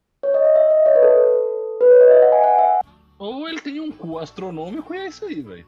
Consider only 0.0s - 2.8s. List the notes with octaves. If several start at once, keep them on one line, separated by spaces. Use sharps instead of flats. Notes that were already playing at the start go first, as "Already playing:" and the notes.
C#5
D#5
E5
E5
D#5
C#5
B4
A4
B4
C#5
D#5
E5
F#5
G#5
F#5
E5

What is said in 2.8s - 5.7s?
Ou ele tem um cu astronômico e é isso aí, velho.